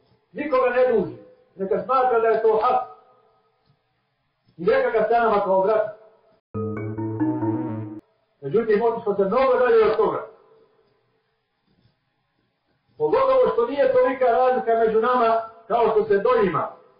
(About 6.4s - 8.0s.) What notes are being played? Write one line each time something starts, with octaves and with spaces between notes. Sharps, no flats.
G#2 A4
A2 G#4
A2 E4
B2 D#4
A2 E4
B2
A2